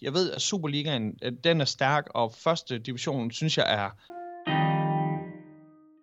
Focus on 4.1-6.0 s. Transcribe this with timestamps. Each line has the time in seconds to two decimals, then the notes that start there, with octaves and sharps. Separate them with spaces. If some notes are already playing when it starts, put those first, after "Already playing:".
Already playing: F4
4.47 F2 D#3 G3 D#4 D#5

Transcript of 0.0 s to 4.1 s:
Jeg ved, at Superligaen, øh, den er stærk, og første division, synes jeg, er